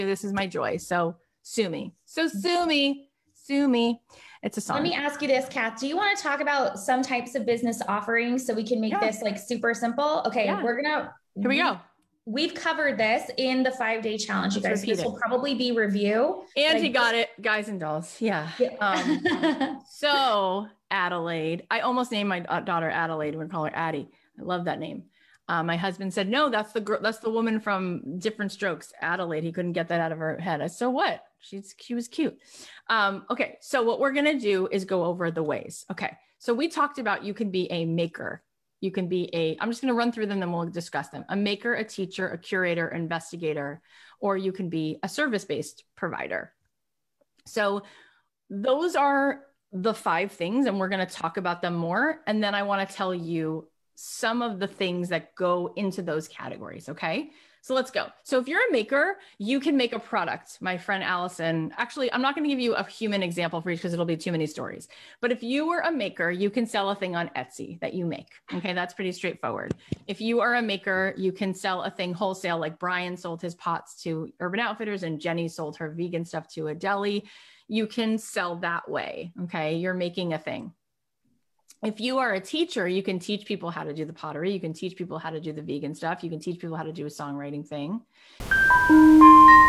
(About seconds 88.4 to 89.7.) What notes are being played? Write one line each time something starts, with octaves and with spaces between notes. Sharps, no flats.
G6
B5
D#4
C6
A#6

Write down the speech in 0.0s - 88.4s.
This is my joy. So sue me. So sue me. Sue me. It's a song. Let me ask you this, Kath. Do you want to talk about some types of business offerings so we can make yeah. this like super simple? Okay, yeah. we're gonna here we go. We've covered this in the five day challenge, you guys. This will probably be review. Angie got it, guys and dolls. Yeah. yeah. Um, so Adelaide, I almost named my daughter Adelaide. We're gonna call her Addie. I love that name. Uh, my husband said, "No, that's the girl. That's the woman from Diff'rent Strokes, Adelaide." He couldn't get that out of her head. I, so what? She's she was cute. Um, okay, so what we're gonna do is go over the ways. Okay, so we talked about you can be a maker. You can be a. I'm just gonna run through them, then we'll discuss them. A maker, a teacher, a curator, investigator, or you can be a service-based provider. So those are the five things, and we're gonna talk about them more. And then I want to tell you some of the things that go into those categories. Okay. So let's go. So if you're a maker, you can make a product. My friend Allison, actually, I'm not going to give you a human example for each because it'll be too many stories. But if you were a maker, you can sell a thing on Etsy that you make. Okay. That's pretty straightforward. If you are a maker, you can sell a thing wholesale, like Brian sold his pots to Urban Outfitters and Jenny sold her vegan stuff to a deli. You can sell that way. Okay. You're making a thing if you are a teacher, you can teach people how to do the pottery, you can teach people how to do the vegan stuff, you can teach people how to do a songwriting thing.